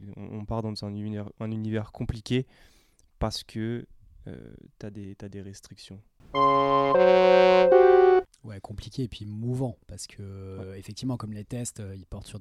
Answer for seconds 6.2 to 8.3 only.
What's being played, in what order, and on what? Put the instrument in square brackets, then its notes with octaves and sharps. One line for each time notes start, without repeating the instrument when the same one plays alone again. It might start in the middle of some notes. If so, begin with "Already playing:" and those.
[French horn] C#3 [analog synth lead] C6
[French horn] F#3 [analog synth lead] C5
[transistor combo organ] F#4 [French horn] G4